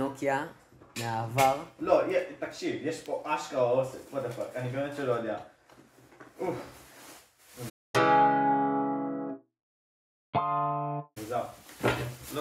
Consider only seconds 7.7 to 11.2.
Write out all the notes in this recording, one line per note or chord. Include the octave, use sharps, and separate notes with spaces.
C#3 E3 G#3 C#4
D3 F5 A5 C6 D#6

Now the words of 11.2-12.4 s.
מוזר. לא